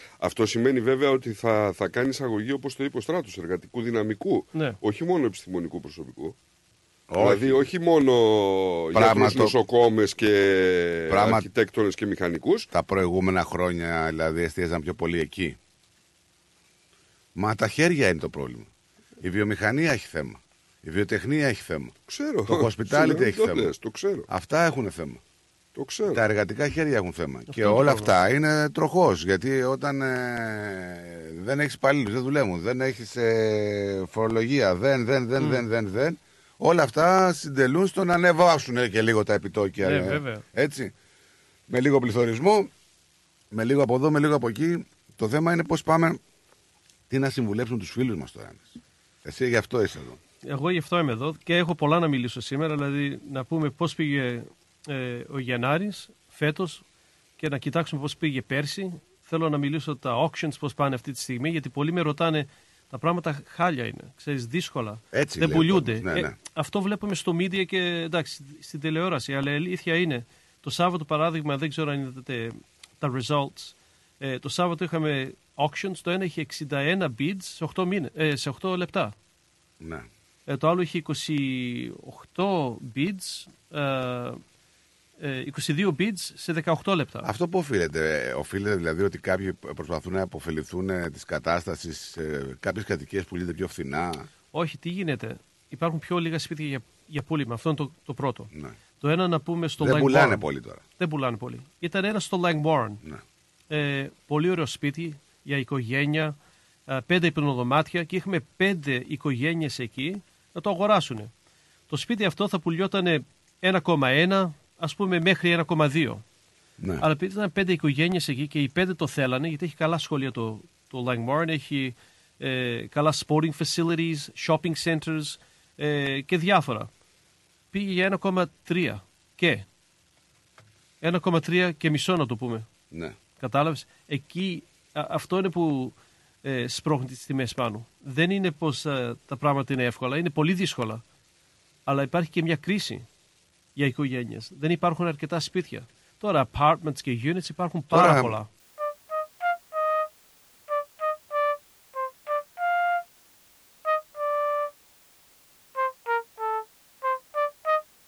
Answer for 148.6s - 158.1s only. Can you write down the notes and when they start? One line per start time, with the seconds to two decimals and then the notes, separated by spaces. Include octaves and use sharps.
148.79 D5
149.11 D#5
149.42 F5
149.74 D#5
150.70 D5
151.01 D#5
151.33 D5
151.96 C5
152.28 D5
152.59 F5
153.86 D#5
154.18 D5
155.77 C5
156.08 A#4
156.40 A4
157.04 C5
157.36 D5
157.67 D#5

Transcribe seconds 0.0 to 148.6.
Αυτό σημαίνει βέβαια ότι θα, θα κάνει αγωγή όπως το είπε ο Στράτος, εργατικού δυναμικού. Ναι. Όχι μόνο επιστημονικού προσωπικού. Όχι. Δηλαδή όχι μόνο Πράγμα γιατρούς, το- νοσοκόμες και Πράγμα- αρχιτέκτονες και μηχανικούς. Τα προηγούμενα χρόνια δηλαδή εστίαζαν πιο πολύ εκεί. Μα τα χέρια είναι το πρόβλημα. Η βιομηχανία έχει θέμα. Η βιοτεχνία έχει θέμα. Ξέρω. Το hospitality Ξέρω, έχει το θέμα. λες, το ξέρω. Αυτά έχουν θέμα. Το ξέρω. Τα εργατικά χέρια έχουν θέμα. και είναι το όλα πρόβλημα. αυτά είναι τροχός. Γιατί όταν ε, δεν έχεις υπαλλήλους, δεν δουλεύουν, δεν έχεις ε, φορολογία, δεν, δεν, δεν, Μμ. δεν, δεν, δεν. Όλα αυτά συντελούν στο να ανεβάσουν και λίγο τα επιτόκια. Ναι, ε, βέβαια. Έτσι. Με λίγο πληθωρισμό, με λίγο από εδώ, με λίγο από εκεί. Το θέμα είναι πώς πάμε. Τι να συμβουλέψουν τους φίλους μας τώρα. εμείς. Εσύ γι' αυτό είσαι εδώ. Εγώ γι' αυτό είμαι εδώ και έχω πολλά να μιλήσω σήμερα, δηλαδή να πούμε πώς πήγε ε, ο Γενάρης φέτος και να κοιτάξουμε πώς πήγε πέρσι. Θέλω να μιλήσω τα auctions πώς πάνε αυτή τη στιγμή, γιατί πολλοί με ρωτάνε τα πράγματα χάλια είναι, ξέρεις, δύσκολα. Έτσι Δεν λέει ο πουλούνται. κόσμος, ναι, ναι. αυτό βλέπουμε στο media και εντάξει, στην τηλεόραση, αλλά η αλήθεια είναι, το Σάββατο παράδειγμα, δεν ξέρω αν είδατε τα results, ε, το Σάββατο είχαμε auctions, το ένα είχε 61 bids σε 8, μήνες, ε, σε 8 λεπτά. Ναι. Ε, το άλλο είχε 28 bids, ε, ε, 22 bids σε 18 λεπτά. Αυτό που οφείλεται, ε, οφείλεται δηλαδή ότι κάποιοι προσπαθούν να αποφεληθούν της κατάστασης, κάποιες κατοικίες πουλούνται πιο φθηνά. Όχι, τι γίνεται; Υπάρχουν πιο λίγα σπίτια για, για πούλημα. Αυτό είναι το, το πρώτο. Ναι. Το ένα να πούμε στο Δεν Langbourne. πουλάνε πολύ τώρα. Δεν πουλάνε πολύ. Ήταν ένα στο Langbourne. Ναι. Ε, πολύ ωραίο σπίτι για οικογένεια. ε, πέντε υπνοδωμάτια και είχαμε πέντε οικογένειες εκεί να το αγοράσουν. Το σπίτι αυτό θα πουλιόταν 1,1 ας πούμε μέχρι 1,2. Ναι. Αλλά επειδή ήταν πέντε οικογένειες εκεί και οι πέντε το θέλανε, γιατί έχει καλά σχολεία το, το Langmoorn, έχει ε, καλά sporting facilities, shopping centers ε, και διάφορα. Πήγε για 1,3 και 1,3 και μισό να το πούμε. Ναι. Κατάλαβες; Εκεί α, αυτό είναι που ε, σπρώχνει τις τιμές πάνω. Δεν είναι πως ε, τα πράγματα είναι εύκολα, είναι πολύ δύσκολα. Αλλά υπάρχει και μια κρίση για οικογένειες. Δεν υπάρχουν αρκετά σπίτια. Τώρα apartments και units υπάρχουν πάρα Τώρα, πολλά.